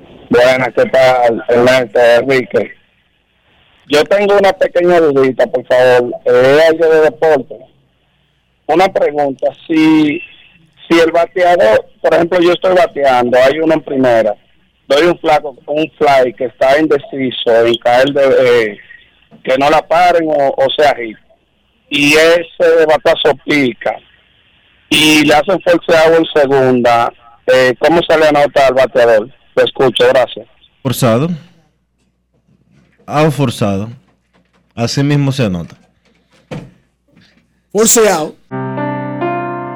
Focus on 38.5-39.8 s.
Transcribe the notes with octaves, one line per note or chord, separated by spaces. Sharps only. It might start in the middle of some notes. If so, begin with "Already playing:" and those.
Already playing: C3 G3
D4
F4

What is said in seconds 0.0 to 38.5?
Buenas, ¿qué tal, Enrique? Yo tengo una pequeña dudita, por favor. Eh, Es algo de deporte. Una pregunta. Si, si el bateador, por ejemplo, yo estoy bateando, hay uno en primera, doy un flaco, un fly que está indeciso en caer de, eh, que no la paren o, o hit, y ese batazo pica, y le hacen forceado en segunda, eh, ¿cómo se le anota al bateador? Lo escucho, gracias. Forzado. Out forzado. Así mismo se anota. Force out.